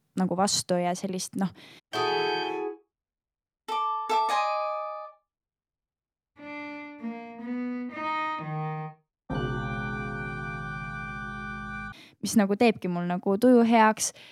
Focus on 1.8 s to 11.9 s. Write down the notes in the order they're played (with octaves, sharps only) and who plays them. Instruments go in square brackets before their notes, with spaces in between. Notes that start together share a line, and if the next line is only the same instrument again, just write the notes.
[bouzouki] E4 F#4 G#4 [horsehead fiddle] A4 G#5 [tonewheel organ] G6
[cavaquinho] A4 D6
A4 E5 D6
D5 D#5 G#5 C6
[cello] D4
A#3
B3
D#4
D#3
[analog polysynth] G#1 F#6 [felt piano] C#2 G#2 B2 [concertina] G5 D6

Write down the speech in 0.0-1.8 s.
nagu vastu ja sellist noh,